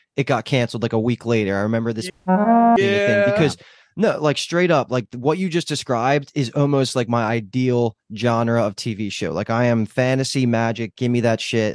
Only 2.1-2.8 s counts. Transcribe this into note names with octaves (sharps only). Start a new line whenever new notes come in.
F#3
G#3
A#3